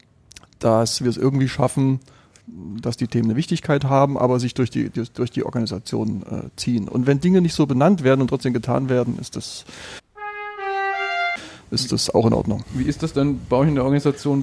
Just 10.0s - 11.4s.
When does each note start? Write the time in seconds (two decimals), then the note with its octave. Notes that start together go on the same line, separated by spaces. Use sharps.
10.16 G#4
10.57 G4
10.93 F5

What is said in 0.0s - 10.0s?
dass wir es irgendwie schaffen, dass die Themen eine Wichtigkeit haben, aber sich durch die, durch die Organisation äh, ziehen. Und wenn Dinge nicht so benannt werden und trotzdem getan werden, ist das,